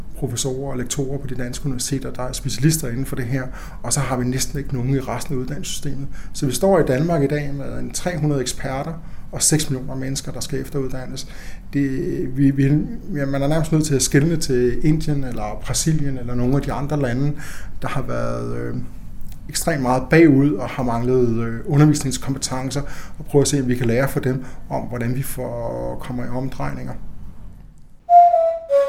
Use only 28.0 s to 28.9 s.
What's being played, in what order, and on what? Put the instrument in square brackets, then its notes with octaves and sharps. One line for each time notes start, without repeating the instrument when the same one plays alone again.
[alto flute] F5
E5
C#5